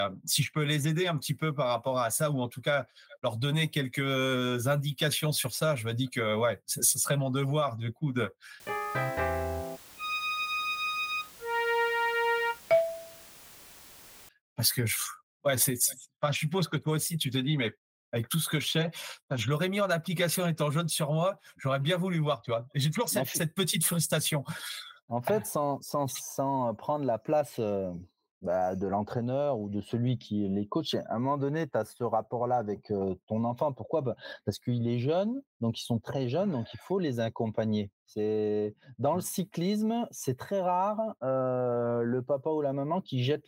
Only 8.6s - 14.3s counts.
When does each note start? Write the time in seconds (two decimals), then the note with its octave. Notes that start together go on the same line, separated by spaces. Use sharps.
8.67 G#4 D5
8.95 C3 C4 E4 G5
9.17 E2 E3 G4 C5
9.99 D#6
11.41 A#4
12.71 E5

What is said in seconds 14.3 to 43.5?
parce que je, ouais, c'est, enfin, je suppose que toi aussi tu te dis, mais avec tout ce que je sais, je l'aurais mis en application étant jeune sur moi, j'aurais bien voulu voir, tu vois. Et j'ai toujours cette, cette, petite frustration. En fait, sans, sans, sans prendre la place euh, bah, de l'entraîneur ou de celui qui les coach. À un moment donné, tu as ce rapport-là avec euh, ton enfant. Pourquoi? Bah, Parce qu'il est jeune, donc ils sont très jeunes, donc il faut les accompagner. C'est dans le cyclisme, c'est très rare euh, le papa ou la maman qui jette